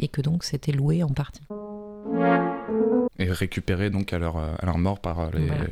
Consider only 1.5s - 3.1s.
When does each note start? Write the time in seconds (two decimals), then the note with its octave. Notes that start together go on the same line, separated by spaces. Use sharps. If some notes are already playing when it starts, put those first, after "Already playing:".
Already playing: G#3
2.05 F3 A3 A#3 C#4
2.68 A3
2.80 A#3
2.92 B3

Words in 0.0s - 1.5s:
et que donc c'était loué en partie.